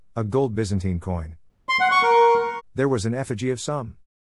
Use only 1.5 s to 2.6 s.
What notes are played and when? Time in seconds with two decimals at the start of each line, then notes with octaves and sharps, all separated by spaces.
1.69 C6
1.80 F#5
1.92 C#6
2.03 A#4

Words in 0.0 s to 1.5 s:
a gold Byzantine coin,